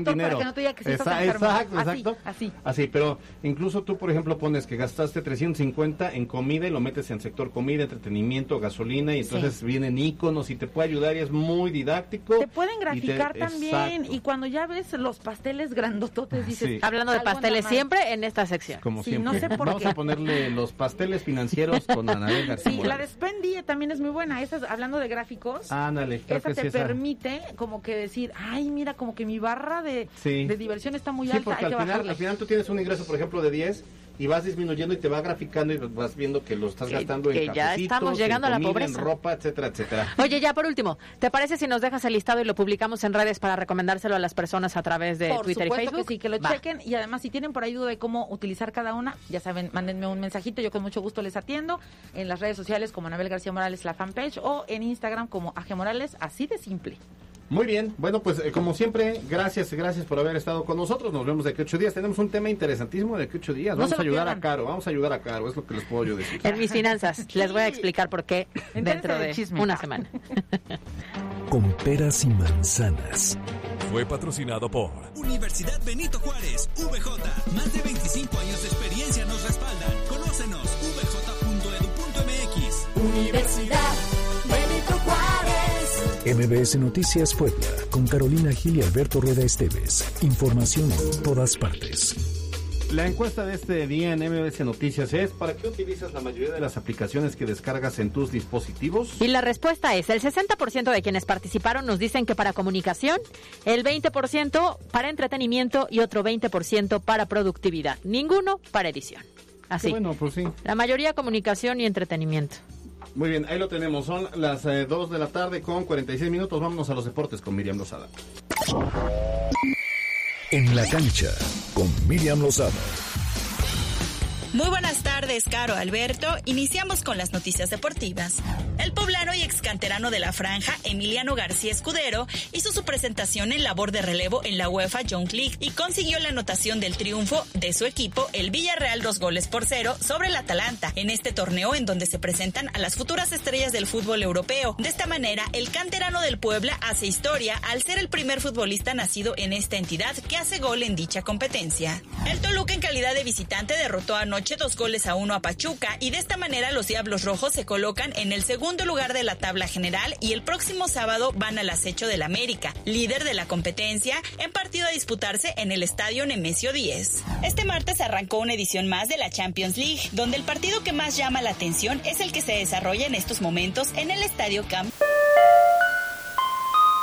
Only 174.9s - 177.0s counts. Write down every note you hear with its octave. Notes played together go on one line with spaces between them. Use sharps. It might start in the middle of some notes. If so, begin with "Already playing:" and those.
D5
F5
F#6
C6
D#6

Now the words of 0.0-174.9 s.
dinero. que no sí enfermo. exacto, Así, exacto. así. Así, pero incluso tú, por ejemplo, pones que gastaste 350 en comida y lo metes en sector comida, entretenimiento, gasolina, y entonces vienen iconos y te puede ayudar y es muy didáctico. Te pueden y te- graficar también exacto. y cuando ya ves los pasteles grandototes dices Sí. Hablando de pasteles siempre en esta sección. Como Sí, siempre. no sé por Vamos qué. a ponerle los pasteles financieros con Anabel García Sí, la de también es muy buena. Esa es- hablando de gráficos, Ándale, creo esa que te sí esa. permite como que decir, ay, mira, como que mi barra de, Sí. de diversión está muy Sí, alta, porque hay al que final, bajarle. al final tú tienes un ingreso, por ejemplo, de 10 y vas disminuyendo y te va graficando y vas viendo que lo estás Que- gastando que en ya estamos llegando en a la comida, pobreza. en ropa, etcétera, etcétera. Oye, ya por último, ¿te parece si nos dejas el listado y lo publicamos en redes para recomendárselo a las personas a través de Por Twitter y Facebook? que sí, que lo Va. chequen y además si tienen por ahí duda de cómo utilizar cada una, ya saben, mándenme un mensajito, yo con mucho gusto les atiendo en las redes sociales como Anabel García Morales, la fanpage, o en Instagram como Aje Morales, así de simple. Muy bien, bueno, pues eh, como siempre, gracias, gracias por haber estado con nosotros. Nos vemos de aquí a ocho días. Tenemos un tema interesantísimo de aquí a ocho días. No Vamos a ayudar pierdan. a Caro, vamos a ayudar a Caro, es lo que les puedo yo decir. En mis finanzas. Les voy a explicar por qué dentro de una semana. Con peras y manzanas. Fue patrocinado por Universidad Benito Juárez, VJ. Más de 25 años de experiencia nos respaldan. Conócenos, vj.edu.mx. Universidad. MBS Noticias Puebla, con Carolina Gil y Alberto Rueda Esteves. Información en todas partes. La encuesta de este día en MBS Noticias es, ¿para qué utilizas la mayoría de las aplicaciones que descargas en tus dispositivos? Y la respuesta es, el 60% de quienes participaron nos dicen que para comunicación, el 20% para entretenimiento y otro 20% para productividad. Ninguno para edición. Así. Bueno, pues sí. La mayoría comunicación y entretenimiento. Muy bien, ahí lo tenemos. Son las 2 de la tarde con 46 minutos. Vámonos a los deportes con Miriam Lozada. En la cancha, con Miriam Lozada. Muy buenas tardes, Caro Alberto. Iniciamos con las noticias deportivas. El poblano y excanterano de la franja, Emiliano García Escudero, hizo su presentación en labor de relevo en la UEFA Young League y consiguió la anotación del triunfo de su equipo, el Villarreal, dos goles por cero, sobre el Atalanta, en este torneo en donde se presentan a las futuras estrellas del fútbol europeo. De esta manera, el canterano del Puebla hace historia al ser el primer futbolista nacido en esta entidad que hace gol en dicha competencia. El Toluca en calidad de visitante derrotó anoche dos goles a uno a Pachuca y de esta manera los Diablos Rojos se colocan en el segundo lugar de la tabla general y el próximo sábado van al acecho del América, líder de la competencia, en partido a disputarse en el estadio Nemesio 10. Este martes arrancó una edición más de la Champions League, donde el partido que más llama la atención es el que se desarrolla en estos momentos en el estadio Camp